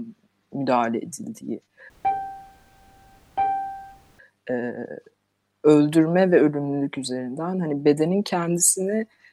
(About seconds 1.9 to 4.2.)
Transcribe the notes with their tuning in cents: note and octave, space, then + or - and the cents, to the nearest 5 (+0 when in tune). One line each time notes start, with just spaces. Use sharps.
G5 -10
G5 -5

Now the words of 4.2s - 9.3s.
e, öldürme ve ölümlülük üzerinden hani bedenin kendisini